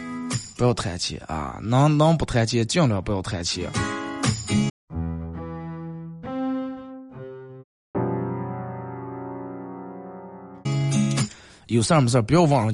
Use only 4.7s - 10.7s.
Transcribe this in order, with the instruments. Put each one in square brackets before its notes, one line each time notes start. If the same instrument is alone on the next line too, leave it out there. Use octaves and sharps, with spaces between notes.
[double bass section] E2
E3
C4
C3
[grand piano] F#2 B2 F3 G3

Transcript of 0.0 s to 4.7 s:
不要谈钱啊！能能不谈钱，尽量不要谈钱。